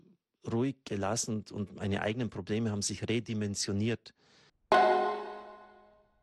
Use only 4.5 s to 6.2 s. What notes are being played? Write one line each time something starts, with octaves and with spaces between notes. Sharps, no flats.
G#3 F#4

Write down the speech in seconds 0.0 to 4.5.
ruhig gelassen und meine eigenen Probleme haben sich redimensioniert.